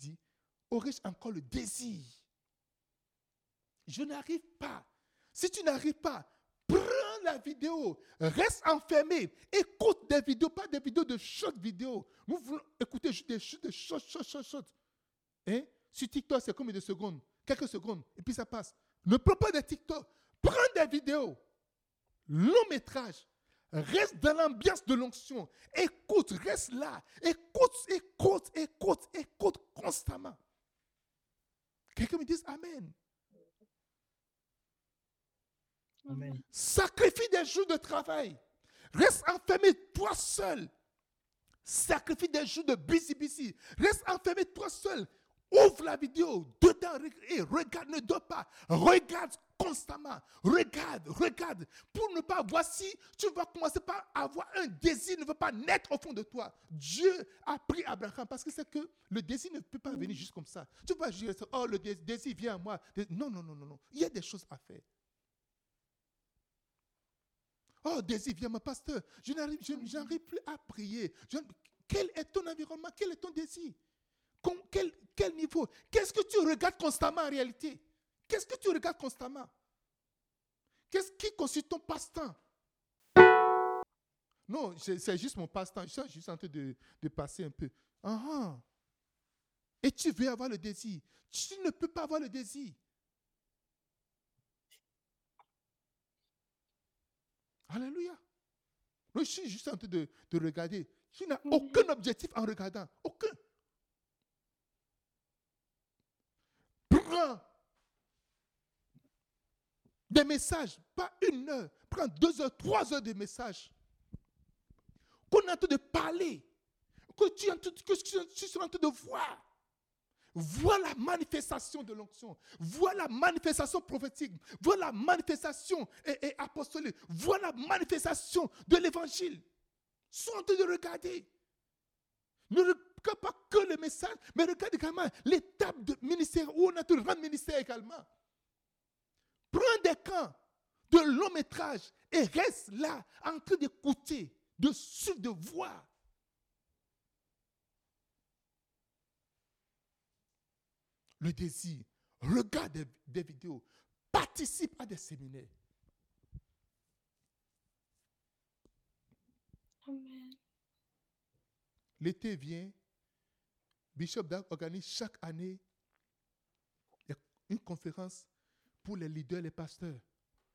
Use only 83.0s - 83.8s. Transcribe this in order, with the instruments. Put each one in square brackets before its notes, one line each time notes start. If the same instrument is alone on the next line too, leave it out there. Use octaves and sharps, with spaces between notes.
[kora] F#4 A4 B4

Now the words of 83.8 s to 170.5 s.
Non, c'est juste mon passe-temps. Je suis juste en train de, passer un peu. Ah. Et tu veux avoir le désir. Tu ne peux pas avoir le désir. Alléluia. je suis juste en train de, regarder. Tu n'as aucun objectif en regardant. Aucun. Prends des messages, pas une heure. Prends deux heures, trois heures de messages. Qu'on est en train de parler. Que tu, que tu es en train de voir. Vois la manifestation de l'onction. Vois la manifestation prophétique. Vois la manifestation et, apostolique. Vois la manifestation de l'évangile. Sois en train de regarder. Ne regarde pas que le message, mais regarde également l'étape de ministère où on a tout le grand ministère également. Des camps de long métrage et reste là en train d'écouter, de suivre, de voir. le désir, regarde des, vidéos, participe à des séminaires. Amen. L'été vient, Bishop Dag organise chaque année une conférence pour les leaders, les pasteurs.